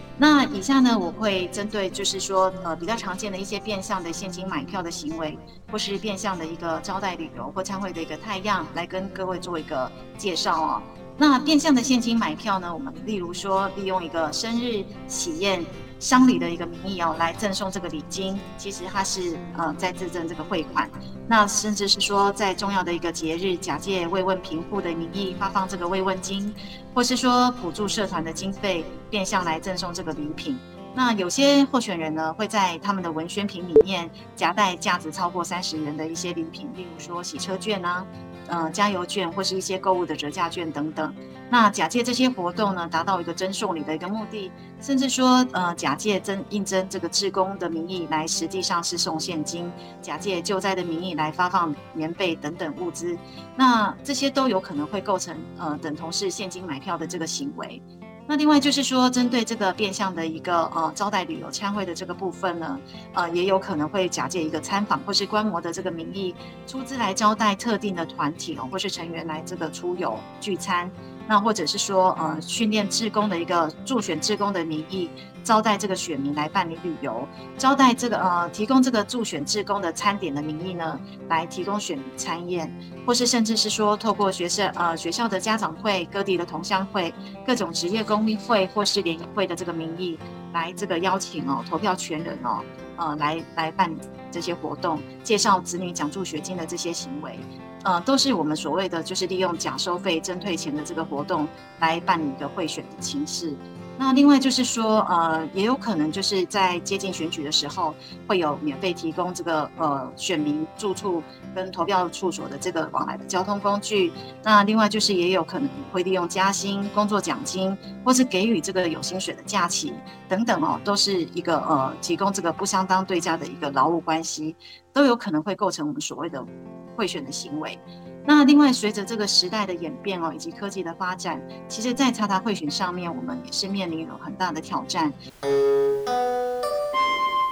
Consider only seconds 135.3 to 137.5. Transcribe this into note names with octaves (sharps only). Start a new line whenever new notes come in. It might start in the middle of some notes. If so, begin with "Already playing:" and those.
C#3
B3
D5
C6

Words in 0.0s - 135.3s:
那以下呢，我会针对就是说呃比较常见的一些变相的现金买票的行为，或是变相的一个招待旅游或参会的一个太样，来跟各位做一个介绍哦。那变相的现金买票呢？我们例如说，利用一个生日喜宴、商礼的一个名义哦，来赠送这个礼金，其实它是呃在自赠这个汇款。那甚至是说，在重要的一个节日，假借慰问贫户的名义发放这个慰问金，或是说补助社团的经费，变相来赠送这个礼品。那有些候选人呢，会在他们的文宣品里面夹带价值超过三十元的一些礼品，例如说洗车券啊。呃，加油券或是一些购物的折价券等等，那假借这些活动呢，达到一个赠送礼的一个目的，甚至说，呃，假借征应征这个职工的名义来，实际上是送现金，假借救灾的名义来发放棉被等等物资，那这些都有可能会构成呃等同是现金买票的这个行为。那另外就是说，针对这个变相的一个呃招待旅游参会的这个部分呢，呃，也有可能会假借一个参访或是观摩的这个名义，出资来招待特定的团体哦，或是成员来这个出游聚餐。那或者是说，呃，训练志工的一个助选志工的名义，招待这个选民来办理旅游，招待这个呃，提供这个助选志工的餐点的名义呢，来提供选民餐宴，或是甚至是说，透过学生呃学校的家长会、各地的同乡会、各种职业公益会或是联谊会的这个名义，来这个邀请哦，投票权人哦，呃，来来办这些活动，介绍子女奖助学金的这些行为。呃，都是我们所谓的，就是利用假收费、真退钱的这个活动来办理的贿选的形式。那另外就是说，呃，也有可能就是在接近选举的时候，会有免费提供这个呃选民住处跟投票处所的这个往来的交通工具。那另外就是也有可能会利用加薪、工作奖金，或是给予这个有薪水的假期等等哦，都是一个呃提供这个不相当对价的一个劳务关系，都有可能会构成我们所谓的。贿选的行为，那另外随着这个时代的演变哦，以及科技的发展，其实，在查查贿选上面，我们也是面临了很大的挑战。